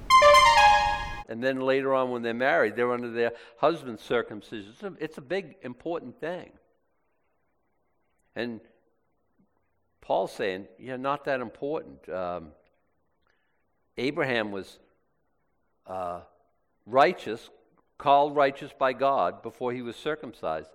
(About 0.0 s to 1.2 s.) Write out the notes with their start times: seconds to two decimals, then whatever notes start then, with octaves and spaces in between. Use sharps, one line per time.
0.10 C6
0.22 D5
0.34 C6
0.45 A#5
0.57 G#5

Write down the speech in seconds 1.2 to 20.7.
and then later on when they're married they're under their husband's circumcision. It's a, it's a big important thing. And paul's saying yeah not that important. Um, abraham was uh, righteous called righteous by god before he was circumcised.